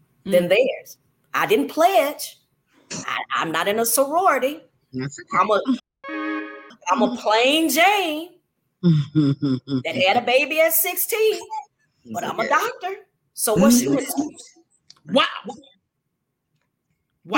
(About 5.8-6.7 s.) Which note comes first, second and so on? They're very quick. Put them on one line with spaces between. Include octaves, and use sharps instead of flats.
C#5 D#4 G#4